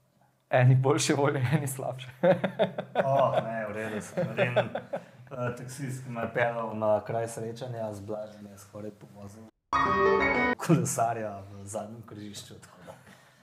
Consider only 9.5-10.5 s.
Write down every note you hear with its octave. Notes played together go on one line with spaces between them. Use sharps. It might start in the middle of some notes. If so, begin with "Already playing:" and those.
C#6 D#6 A#6
G3
A4
C#4 A#6 C#7
B3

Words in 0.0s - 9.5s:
Eni boljše volje, eni slabše. Oh, ne, v redu sem. Vem, uh, taksist, ki me je pelal na kraj srečanja, z blažen je skoraj povozil